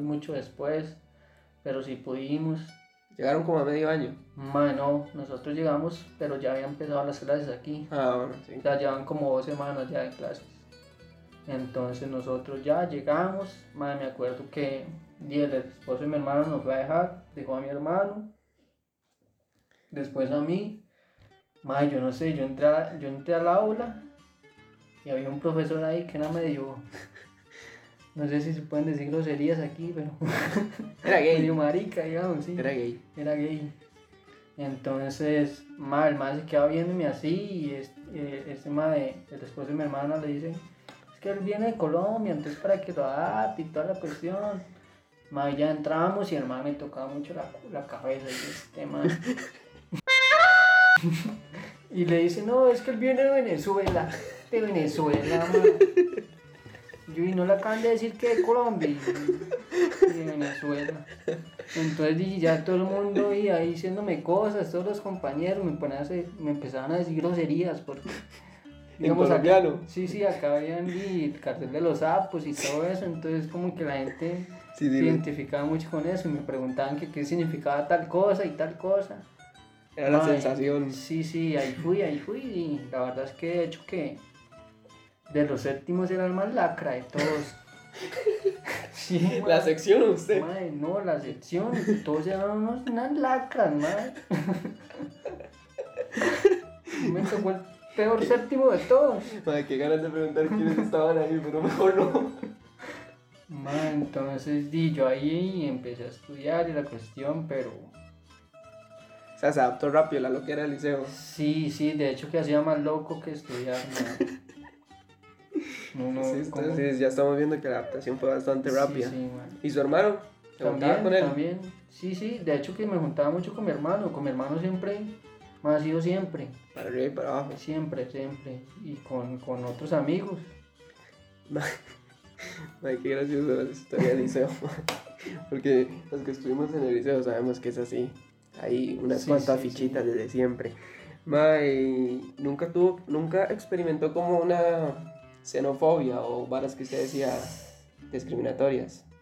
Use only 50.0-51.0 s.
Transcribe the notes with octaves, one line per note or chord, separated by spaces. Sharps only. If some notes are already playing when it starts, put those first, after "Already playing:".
C5
C5
D#5
E5
F#5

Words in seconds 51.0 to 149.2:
y le dice, no, es que él viene de Venezuela, de Venezuela, ma. Yo, y no le acaban de decir que de Colombia y, de Venezuela. Entonces dije, ya todo el mundo ahí diciéndome cosas, todos los compañeros me, ponían a hacer- me empezaban a decir groserías porque... En acá- sí, sí, acá habían el cartel de los sapos y todo eso, entonces como que la gente Sí, se identificaba mucho con eso y me preguntaban que qué significaba tal cosa y tal cosa. Era la sensación. Sí, sí, ahí fui, ahí fui y la verdad es que de hecho que de los séptimos era el más lacra de todos. Sí, La sección usted. Mae, no, la sección, todos eran unos, unas lacras, mae. Me tocó el peor séptimo de todos. Madre, qué ganas de preguntar quiénes estaban ahí, pero mejor no. Mae, entonces di yo ahí empecé a estudiar y la cuestión, pero O sea, se adaptó rápido la loquera del liceo. sí, sí, de hecho que hacía más loco que estudiar. No, no, Sí, entonces ya estamos viendo que la adaptación fue bastante sí, rápida. sí, mae. ¿Y su hermano? ¿Se juntaba También, con él? también, sí, sí, de hecho que me juntaba mucho con mi hermano, con mi hermano siempre, me ha sido siempre. Para arriba y para abajo. Siempre, siempre. Y con, con otros amigos. Ay, qué gracioso la historia del liceo. Porque los que estuvimos en el liceo sabemos que es así. Hay unas Sí, cuantas sí, fichitas desde siempre. Mae, nunca tuvo, nunca experimentó como una xenofobia o varas que usted decía discriminatorias.